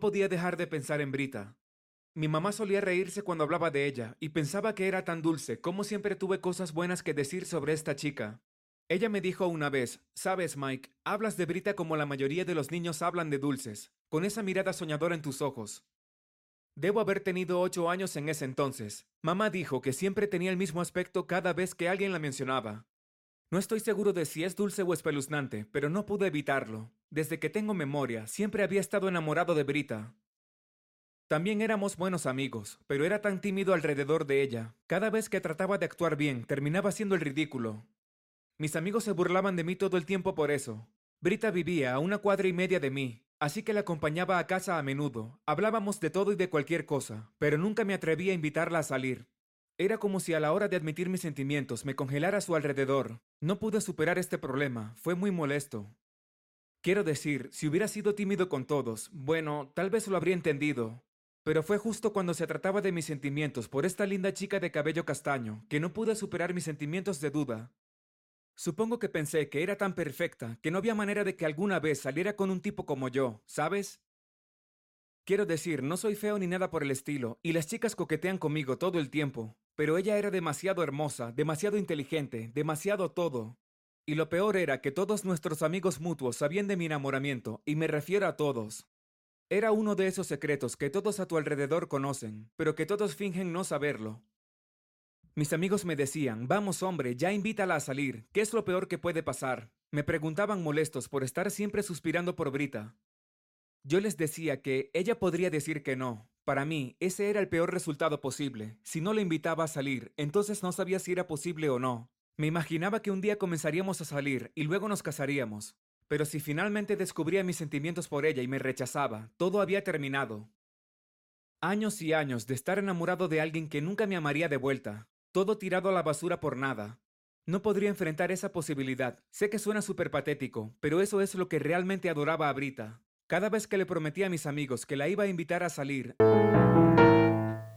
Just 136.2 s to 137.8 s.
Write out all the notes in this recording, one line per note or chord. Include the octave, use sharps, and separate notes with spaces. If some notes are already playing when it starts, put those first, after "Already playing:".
Already playing: A2 A4
G#3
B1
E3
A2 A#4